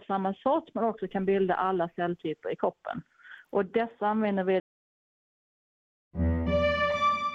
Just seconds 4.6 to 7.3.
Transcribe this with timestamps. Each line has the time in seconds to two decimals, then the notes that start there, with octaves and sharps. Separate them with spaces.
6.16 E2
6.50 D5
6.93 D6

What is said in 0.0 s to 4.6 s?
samma sort men också kan bilda alla celltyper i kroppen. Och dessa använder vi